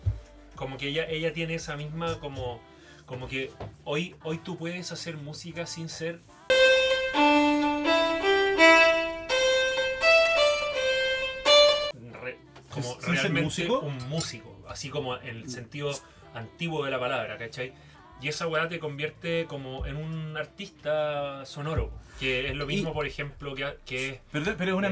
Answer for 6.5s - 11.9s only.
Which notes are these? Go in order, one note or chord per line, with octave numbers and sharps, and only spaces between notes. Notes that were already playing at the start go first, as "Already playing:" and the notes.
Already playing: C5
D4
E4
G4
E4
C5
E5
D5
C5
D5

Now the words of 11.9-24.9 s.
re- como ¿Sin ser realmente músico? un músico, así como en el sentido antiguo de la palabra, ¿cachai? Y esa weá te convierte como en un artista sonoro, que es lo mismo, Y- por ejemplo, que, que Pero, pero es una Eh.